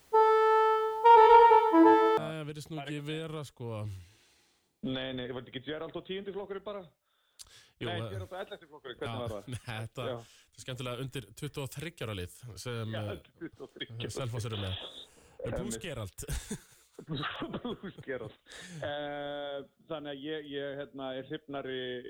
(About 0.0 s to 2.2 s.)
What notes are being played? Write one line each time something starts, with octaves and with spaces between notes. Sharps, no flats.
A4
A#4
A4
A#4
A#4
A4
E4
A4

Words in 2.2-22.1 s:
Nei, verðist nú ekki vera, sko. Nei, nei, var þetta ekki Gerald og tíundi flokkurinn bara? Jú, nei, eh, Gerald og ellefti flokkurinn, hvernig var það? Nei, þetta, er skemmtilega undir 23 ára lið sem Já, 23. Selfoss eru með. Plus Gerald. Blues Gerald. Uh, þannig að ég, ég hérna, er hrifnari,